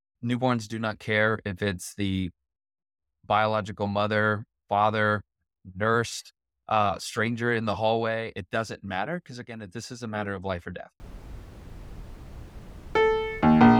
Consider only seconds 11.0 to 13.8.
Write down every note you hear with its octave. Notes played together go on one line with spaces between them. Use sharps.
A4
D#2
A#1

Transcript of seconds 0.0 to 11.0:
Newborns do not care if it's the biological mother father, nurse, uh, stranger in the hallway. It doesn't matter because, again, this is a matter of life or death.